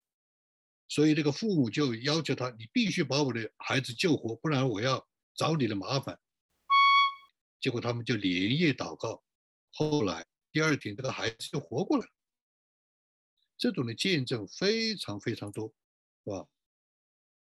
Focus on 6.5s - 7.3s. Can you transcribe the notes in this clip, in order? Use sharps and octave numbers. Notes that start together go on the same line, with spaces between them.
C#6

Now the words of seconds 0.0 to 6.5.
所以这个父母就要求他，你必须把我的孩子救活，不然我要找你的麻烦。